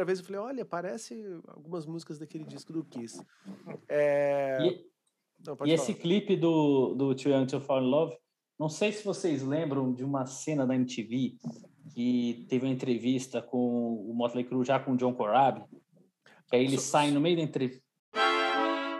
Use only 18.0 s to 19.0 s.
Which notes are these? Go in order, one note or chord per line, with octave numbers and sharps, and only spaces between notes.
C#4 F4 A4 E5 G5
C#4 E4